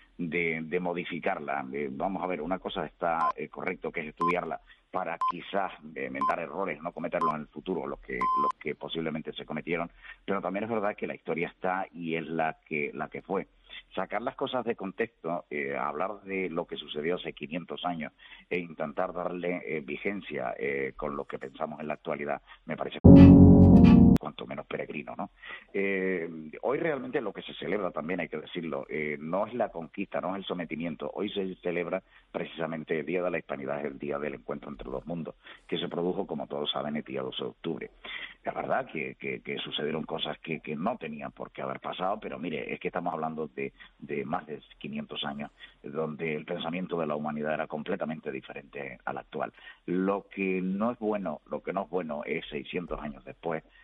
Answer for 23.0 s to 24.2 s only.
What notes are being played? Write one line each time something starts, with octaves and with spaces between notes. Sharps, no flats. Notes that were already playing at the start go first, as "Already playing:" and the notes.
F#1 F2 C#3 F#3 C#4
C2 C3 F3 A#3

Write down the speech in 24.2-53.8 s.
cuanto menos peregrino. ¿no? hoy realmente lo que se celebra también, hay que decirlo, no es la conquista, no es el sometimiento, hoy se celebra precisamente el Día de la Hispanidad, el Día del Encuentro entre los Mundos, que se produjo, como todos saben, el día 12 de octubre. La verdad que, que, sucedieron cosas que, que, no tenían por qué haber pasado, pero mire, es que estamos hablando de, de más de 500 años, donde el pensamiento de la humanidad era completamente diferente al actual. Lo que no es bueno, lo que no es bueno es 600 años después,